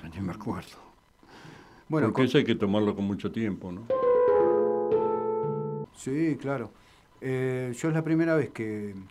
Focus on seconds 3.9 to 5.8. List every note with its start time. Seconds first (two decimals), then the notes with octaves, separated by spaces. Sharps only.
3.90 C5
4.03 B4
4.15 A4
4.28 G#4
4.40 B2 A3 F4
4.91 B2 A3 A4
5.43 D3 G#3